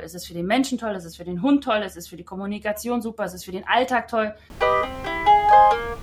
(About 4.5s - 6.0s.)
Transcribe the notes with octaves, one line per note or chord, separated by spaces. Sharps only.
G4 B4 D#5
C4
E4 G4
G#4
C5 D#5 G#5
A#3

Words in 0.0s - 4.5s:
Es ist für den Menschen toll, es ist für den Hund toll, es ist für die Kommunikation super, es ist für den Alltag toll.